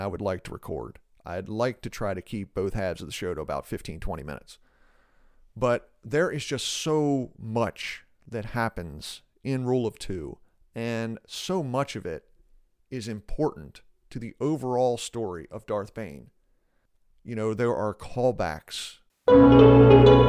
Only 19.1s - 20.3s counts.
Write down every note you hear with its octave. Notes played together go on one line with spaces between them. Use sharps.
B1 B2 A3 C#4 B4
G#4
A4
G#4
B4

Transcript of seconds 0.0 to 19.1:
I would like to record. I'd like to try to keep both halves of the show to about 15, 20 minutes. But there is just so much that happens in Rule of Two, and so much of it is important to the overall story of Darth Bane. You know, there are callbacks